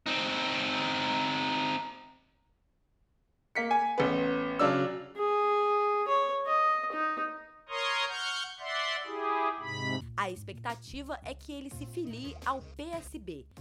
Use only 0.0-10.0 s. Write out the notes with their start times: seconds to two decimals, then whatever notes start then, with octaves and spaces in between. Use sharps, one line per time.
0.06 C4 D#4
3.55 A#3 B6 C#7
3.71 G#5
3.98 A1 B3
4.59 C#3 F#3 D4 E6
5.17 G#4
6.08 C#5
6.46 D#5
6.92 D#4
7.69 A#4 C#5 A#5 C6 C#6 D#6
8.09 F#5 C#6 F6 G6
8.60 D5 E5 F#5 C6
9.06 E4 G4 G#4
9.60 G#2 C3 B5